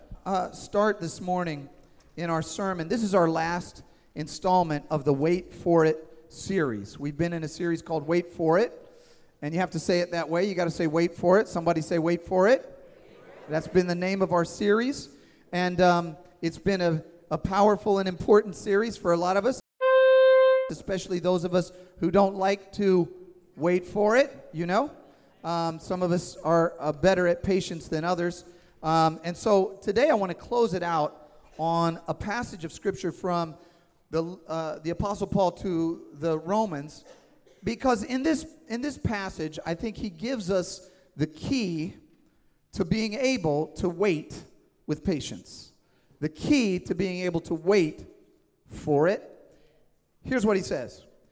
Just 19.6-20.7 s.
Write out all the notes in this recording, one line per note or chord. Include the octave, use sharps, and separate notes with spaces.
C5